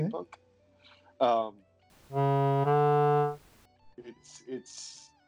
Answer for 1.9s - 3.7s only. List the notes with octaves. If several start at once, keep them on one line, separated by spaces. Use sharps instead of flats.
C#3
D3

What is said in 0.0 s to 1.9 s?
steampunk. Um,